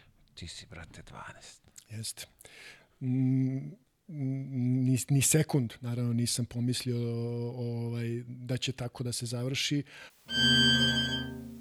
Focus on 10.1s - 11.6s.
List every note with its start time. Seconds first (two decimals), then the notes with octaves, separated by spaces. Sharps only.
10.31 D#2 C3 B3 G6 G#6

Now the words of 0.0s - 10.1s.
ti si, brate, 12. Jeste. Mm, ni, ni sekund, naravno, nisam pomislio ovaj, da će tako da se završi.